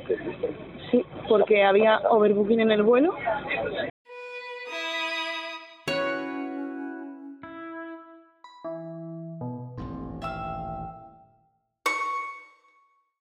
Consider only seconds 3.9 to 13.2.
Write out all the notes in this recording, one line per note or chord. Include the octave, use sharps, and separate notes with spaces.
B4
E4 D#6
C#4 E4 F#4 B4 C#5
E4
B5
E3
B2
D#1 A1 G2 C4
E5 F5 G5 E6
C#6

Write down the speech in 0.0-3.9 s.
Sí, porque había overbooking en el vuelo